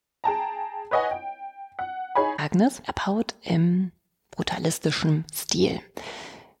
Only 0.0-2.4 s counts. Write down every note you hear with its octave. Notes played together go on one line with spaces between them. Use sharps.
G#4 G5 A5 A#5
B4 C#5 D#5 F#5 G#5
G5
F#5
D#4 G#4 C#5 G#5 B5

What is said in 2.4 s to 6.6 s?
Agnes, erbaut im brutalistischen Stil.